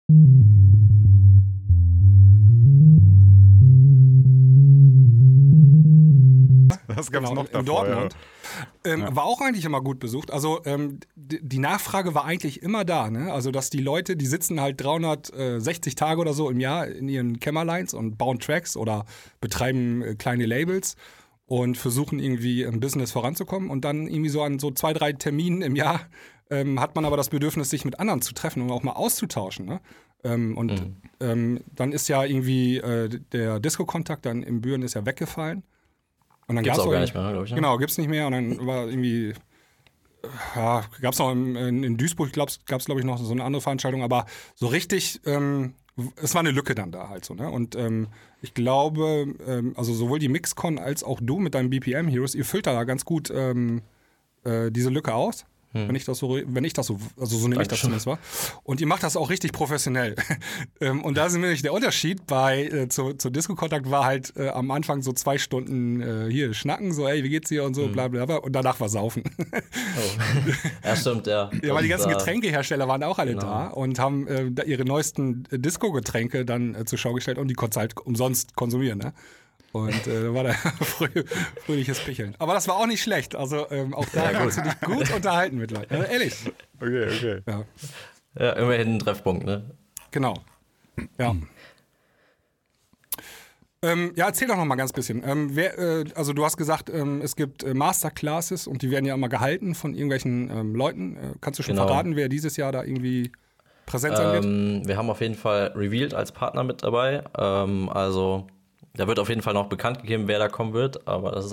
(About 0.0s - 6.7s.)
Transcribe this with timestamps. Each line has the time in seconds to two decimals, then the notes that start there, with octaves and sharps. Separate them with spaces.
0.09 D#3
0.25 C3
0.41 G#2
0.57 G2
0.74 G#2
0.90 G#2
1.05 G2
1.69 F2
2.01 G2
2.33 G#2
2.49 A#2
2.66 C#3
2.81 D#3
2.98 G2
3.61 C3
3.84 C#3
3.94 C3
4.25 C3
4.57 C#3
4.89 C3
5.06 A#2
5.21 C3
5.37 C#3
5.53 D#3
5.64 C#3
5.74 D#3
5.85 D#3
6.11 C#3
6.18 C3
6.49 C3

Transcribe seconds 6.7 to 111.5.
ja. Das gab es genau, noch davor, in Dortmund. Ja. Ähm, war auch eigentlich immer gut besucht. Also ähm, die Nachfrage war eigentlich immer da. Ne? Also dass die Leute, die sitzen halt 360 Tage oder so im Jahr in ihren Kämmerlines und bauen Tracks oder betreiben äh, kleine Labels und versuchen irgendwie im Business voranzukommen und dann irgendwie so an so zwei, drei Terminen im Jahr ähm, hat man aber das Bedürfnis, sich mit anderen zu treffen und auch mal auszutauschen. Ne? Ähm, und mhm. ähm, dann ist ja irgendwie äh, der Disco-Kontakt dann im Büren ist ja weggefallen. Und dann gibt's auch gar nicht mehr, glaube ich. Ne? Genau, gibt's nicht mehr. Und dann war irgendwie, ja, gab's noch in, in Duisburg, gab's, gab's glaube ich noch so eine andere Veranstaltung, aber so richtig, ähm, es war eine Lücke dann da halt so, ne? Und ähm, ich glaube, ähm, also sowohl die Mixcon als auch du mit deinem BPM Heroes, ihr füllt da ganz gut ähm, äh, diese Lücke aus. Hm. Wenn ich das so, wenn ich das so, also so nehme ich das zumindest war. Und ihr macht das auch richtig professionell. Ähm, und da ist nämlich der Unterschied bei äh, zu, zu Disco-Kontakt war halt äh, am Anfang so zwei Stunden äh, hier schnacken, so, ey, wie geht's dir und so, hm. bla bla bla. Und danach war saufen. Oh. ja, stimmt, ja. Ja, weil die ganzen Getränkehersteller waren auch alle genau. da und haben äh, ihre neuesten Disco-Getränke dann äh, zur Schau gestellt und die konntest halt umsonst konsumieren, ne? Und äh, da war da fröh, fröhliches Picheln. Aber das war auch nicht schlecht. Also ähm, auch da ja, kannst du dich gut unterhalten mit Leuten. Also, ehrlich. Okay, okay. Ja. ja, immerhin ein Treffpunkt, ne? Genau. Ja. Ähm, ja, erzähl doch noch mal ganz bisschen. Ähm, wer, äh, also du hast gesagt, ähm, es gibt äh, Masterclasses und die werden ja immer gehalten von irgendwelchen ähm, Leuten. Äh, kannst du schon genau. verraten, wer dieses Jahr da irgendwie präsent sein wird? Ähm, wir haben auf jeden Fall Revealed als Partner mit dabei. Ähm, also da wird auf jeden Fall noch bekannt gegeben, wer da kommen wird, aber das ist